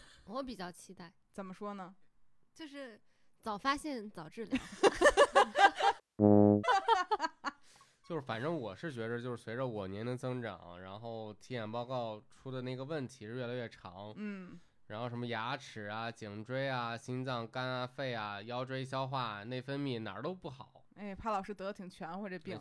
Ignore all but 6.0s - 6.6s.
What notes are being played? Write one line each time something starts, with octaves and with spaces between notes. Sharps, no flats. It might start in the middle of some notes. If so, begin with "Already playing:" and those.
G#2